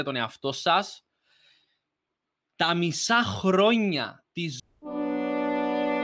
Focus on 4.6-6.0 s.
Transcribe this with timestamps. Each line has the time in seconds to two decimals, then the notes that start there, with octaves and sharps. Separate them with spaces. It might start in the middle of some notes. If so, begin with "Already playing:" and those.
4.85 F#3 B3 D4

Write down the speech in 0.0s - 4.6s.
τον εαυτό σας τα μισά χρόνια της